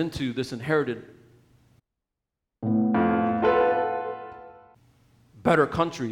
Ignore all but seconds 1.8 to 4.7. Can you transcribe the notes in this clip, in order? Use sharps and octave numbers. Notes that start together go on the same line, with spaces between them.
A2 B3
F2
F4 A4 B4 F#5